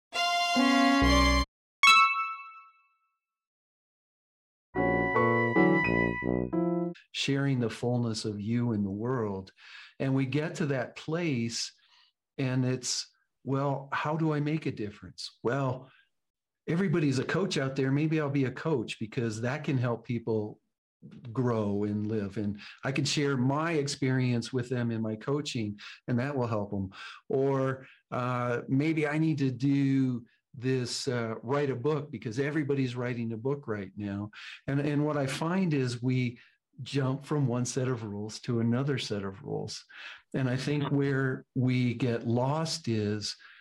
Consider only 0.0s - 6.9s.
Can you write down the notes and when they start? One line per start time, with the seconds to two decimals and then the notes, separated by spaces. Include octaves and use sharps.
0.13 F5 C6
0.56 B3 C#4
1.02 B1 D5 C6
1.83 C#6 E6
4.76 A#1 C#4 F#4 B5
5.14 A#2 A4 B4 C#6
5.55 D3 E3 F#3
5.84 A#1 D#7
6.22 B1
6.53 F3 E4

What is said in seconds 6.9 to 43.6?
sharing the fullness of you in the world. And we get to that place, and it's well, how do I make a difference? Well, everybody's a coach out there. Maybe I'll be a coach because that can help people grow and live. And i can share my experience with them in my coaching and that will help them or uh, maybe i need to do this uh, write a book because everybody's writing a book right now. And and what i find is we jump from one set of rules to another set of rules. And i think mm-hmm. where we get lost is